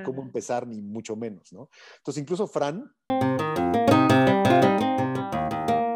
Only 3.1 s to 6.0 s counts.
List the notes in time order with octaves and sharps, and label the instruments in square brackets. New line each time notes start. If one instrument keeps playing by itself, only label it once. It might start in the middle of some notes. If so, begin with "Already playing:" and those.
Already playing: [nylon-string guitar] C4
C3
D#3
F2
A#3
C#4
C3 D#4
C3
G3
C3
F4
G3 D#4
C4
C3
G3
D#2
D#2
A#3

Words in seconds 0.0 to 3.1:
cómo empezar, ni mucho menos, ¿no? Entonces, incluso Fran,